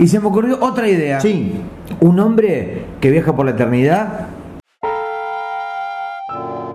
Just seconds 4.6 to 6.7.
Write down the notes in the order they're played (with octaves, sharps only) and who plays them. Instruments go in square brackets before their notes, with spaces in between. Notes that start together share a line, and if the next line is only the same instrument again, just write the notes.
[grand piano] A4 A#5 B5 [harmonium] F5 [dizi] G5
[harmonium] F#2 A#2 D3 [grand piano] E6